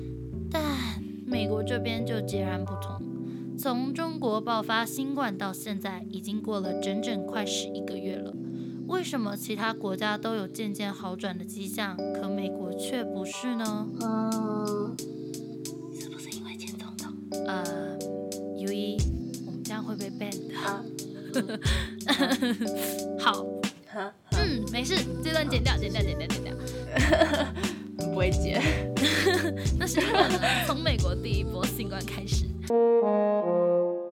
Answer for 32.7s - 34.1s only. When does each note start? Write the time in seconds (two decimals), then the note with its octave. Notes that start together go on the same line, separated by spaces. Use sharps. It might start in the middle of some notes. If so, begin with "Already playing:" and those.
Already playing: A#3
33.02 G#3
33.43 F3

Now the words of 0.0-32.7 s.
但美国这边就截然不同。从中国爆发新冠到现在，已经过了整整快十一个月了。为什么其他国家都有渐渐好转的迹象，可美国却不是呢？嗯？呃，尤一，我们这样会被 ban 的。好，嗯，没事，这段剪掉，剪掉，剪掉，剪掉。不会剪。那是因为呢，从美国第一波新冠开始，